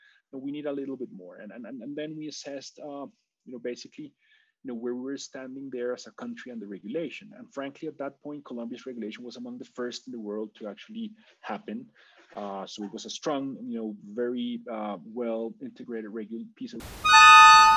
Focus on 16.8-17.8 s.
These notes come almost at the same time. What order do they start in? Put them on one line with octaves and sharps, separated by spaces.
D#6 F#6 A5